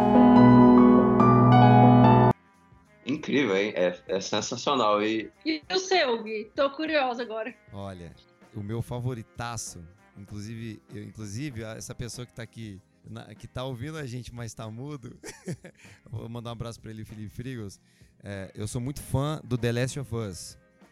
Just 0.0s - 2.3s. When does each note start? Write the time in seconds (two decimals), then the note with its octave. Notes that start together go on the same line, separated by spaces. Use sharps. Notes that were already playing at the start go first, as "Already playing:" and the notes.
Already playing: B1 B2 G#3 F#5 G#5
0.15 B3
0.36 B1 B5
0.57 B2
0.78 G#3 C#6
0.99 B3
1.20 B1 D6
1.40 B2
1.52 F#5
1.62 G#3 G#5
1.83 B3
2.04 B1 A5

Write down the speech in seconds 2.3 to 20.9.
Incrível, hein? É, é sensacional. E... e o seu, Gui? Tô curiosa agora. Olha, o meu favoritaço, inclusive, eu, inclusive essa pessoa que tá aqui na, que tá ouvindo a gente, mas tá mudo. Vou mandar um abraço para ele, Felipe Frigos. É, eu sou muito fã do The Last of Us.